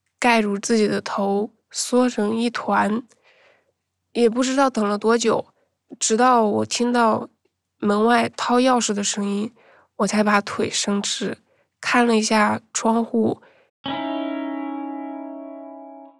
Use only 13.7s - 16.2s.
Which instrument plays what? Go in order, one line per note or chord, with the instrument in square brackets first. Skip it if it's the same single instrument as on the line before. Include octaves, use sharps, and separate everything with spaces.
[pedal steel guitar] C#4 D#4 E4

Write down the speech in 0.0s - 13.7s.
盖住自己的头，缩成一团，也不知道等了多久。直到我听到门外掏钥匙的声音，我才把腿伸直，看了一下窗户，